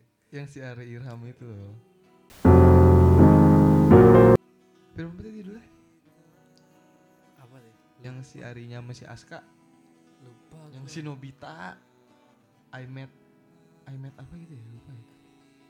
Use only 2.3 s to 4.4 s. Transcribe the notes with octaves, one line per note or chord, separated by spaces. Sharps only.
F1 F2 C3 F#3
F2 D#3 G#3
A#1 A#2 F#3 A#4
A#4
C5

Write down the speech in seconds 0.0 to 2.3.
yang si Ari Irham itu. Loh